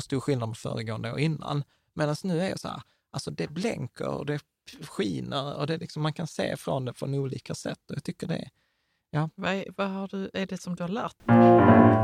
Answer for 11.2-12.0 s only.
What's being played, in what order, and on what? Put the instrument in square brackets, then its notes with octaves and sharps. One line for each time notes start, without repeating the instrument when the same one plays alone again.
[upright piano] A#2 [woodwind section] F3 A#3 F4
[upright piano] G2 [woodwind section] F3 A#3 F4
[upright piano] A2
A2